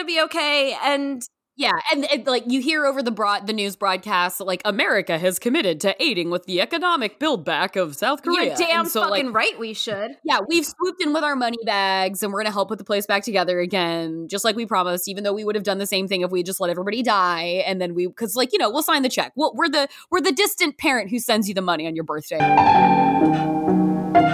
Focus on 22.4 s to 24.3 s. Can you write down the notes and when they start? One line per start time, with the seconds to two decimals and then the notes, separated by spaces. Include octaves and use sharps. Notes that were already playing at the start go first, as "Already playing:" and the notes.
Already playing: D3 G3 G5
22.57 A5
22.66 G#5
22.74 F#3 G5
23.21 D#3
23.68 F#3
24.15 D#3 F5